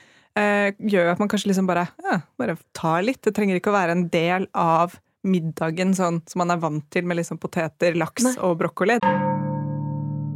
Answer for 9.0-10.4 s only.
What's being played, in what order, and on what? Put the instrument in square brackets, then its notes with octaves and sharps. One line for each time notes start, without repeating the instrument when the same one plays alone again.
[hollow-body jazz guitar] A2 D3 A#5 [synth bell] G3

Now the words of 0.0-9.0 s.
eh, gjør at man kanskje liksom bare ja, bare tar litt. Det trenger ikke å være en del av middagen sånn som man er vant til med liksom poteter, laks Nei. og brokkoli.